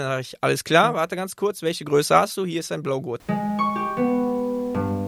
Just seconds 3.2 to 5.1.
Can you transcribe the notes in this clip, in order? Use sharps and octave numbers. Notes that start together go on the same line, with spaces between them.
G#3
C#6
G4
B3
G2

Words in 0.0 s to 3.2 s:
Da ich, alles klar, warte ganz kurz, welche Größe hast du? Hier ist dein Blaugurt.